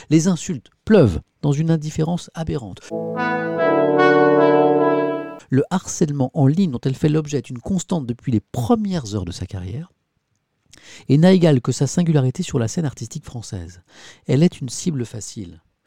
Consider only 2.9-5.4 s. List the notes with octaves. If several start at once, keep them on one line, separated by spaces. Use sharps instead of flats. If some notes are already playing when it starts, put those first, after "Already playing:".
Already playing: A2 E3
B3
F#2 D3 E4
F#4
E4
E4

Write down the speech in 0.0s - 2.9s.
Les insultes pleuvent dans une indifférence aberrante.